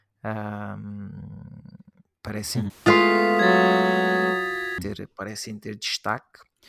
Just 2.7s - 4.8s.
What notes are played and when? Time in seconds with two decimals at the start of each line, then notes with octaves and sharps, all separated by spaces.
2.86 G#3 A3 B3 F4 F5 C6 D#6 B6
3.39 F#3 G#6 A6